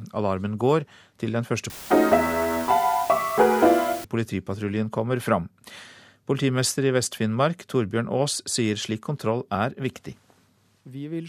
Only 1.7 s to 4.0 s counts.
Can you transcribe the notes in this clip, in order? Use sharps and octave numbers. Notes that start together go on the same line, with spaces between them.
A3 C#4 D#4 F4 F#4
E2 E5
F5 F#5 A5 B5
E5 C#6 D6
A3 F#4 G#4 A#4 B4
B3 E4 F4 D5 F5